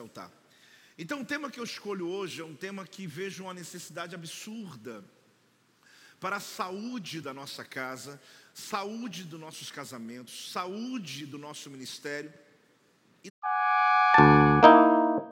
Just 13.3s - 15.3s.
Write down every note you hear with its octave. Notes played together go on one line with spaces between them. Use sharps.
F#5 G#5 D6
D2 A5
A#3 D#4 E4